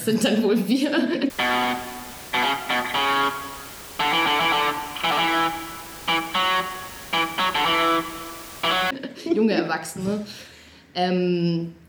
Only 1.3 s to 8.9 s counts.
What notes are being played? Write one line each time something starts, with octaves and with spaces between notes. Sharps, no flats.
B2
B2
C#3
B2
C#3
D3
E3
D3
E3
D3
E3
D3
E3
E3
F#3
E3
F#3
D3
E3
E3
F#3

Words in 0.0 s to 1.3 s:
sind dann wohl wir,